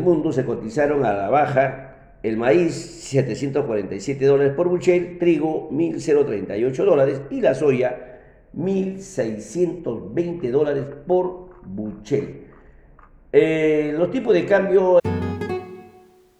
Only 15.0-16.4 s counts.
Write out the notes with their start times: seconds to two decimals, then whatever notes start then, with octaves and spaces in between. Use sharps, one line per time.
15.04 F#2 E3 G#3 B3 A4
15.22 G#4
15.41 G#4
15.49 F#4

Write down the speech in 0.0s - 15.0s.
mundo se cotizaron a la baja. El maíz 747 dólares por buchel, trigo 1.038 dólares y la soya 1.620 dólares por buchel. Eh, los tipos de cambio